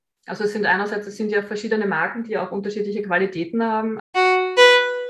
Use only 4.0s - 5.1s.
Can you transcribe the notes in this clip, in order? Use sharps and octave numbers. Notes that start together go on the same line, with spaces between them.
F#4
B4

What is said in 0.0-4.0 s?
also es sind einerseits, es sind ja verschiedene Marken, die auch unterschiedliche Qualitäten haben.